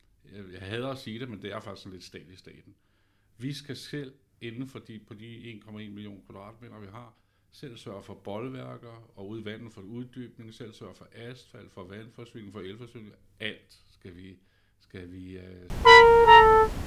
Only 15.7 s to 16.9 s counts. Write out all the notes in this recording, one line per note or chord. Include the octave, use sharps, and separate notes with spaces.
A#4 B5
A4 A#5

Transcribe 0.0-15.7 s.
Jeg, hader at sige det, men det er faktisk lidt stat i staten. Vi skal selv inden for de, på de 1,1 million kvadratmeter, vi har, selv sørge for boldværker og ude i vandet for uddybning, selv sørge for asfalt, for vandforsyning, for elforsyning. Alt skal vi, skal vi øh,